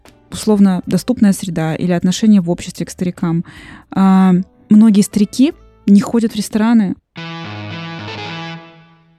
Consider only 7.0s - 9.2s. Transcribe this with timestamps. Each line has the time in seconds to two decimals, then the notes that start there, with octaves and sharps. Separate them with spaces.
7.17 E3
7.44 G#2
7.71 E3
7.98 G#2
8.08 A4
8.18 G#4
8.25 E3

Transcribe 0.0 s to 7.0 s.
условно доступная среда или отношение в обществе к старикам. А, многие старики не ходят в рестораны.